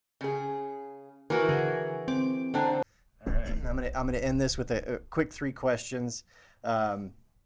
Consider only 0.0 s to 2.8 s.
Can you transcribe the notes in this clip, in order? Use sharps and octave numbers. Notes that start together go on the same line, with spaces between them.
C#3 G#4
E3 F#4 A#4
D3 G#4
C4 D6
D3 C4 D4 A#5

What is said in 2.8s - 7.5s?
All right. I'm gonna I'm gonna end this with a, a quick three questions, um,